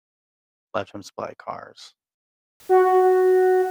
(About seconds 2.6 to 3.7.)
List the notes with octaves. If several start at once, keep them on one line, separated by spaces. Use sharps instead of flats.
F#4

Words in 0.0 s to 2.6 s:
lifetime supply of cars.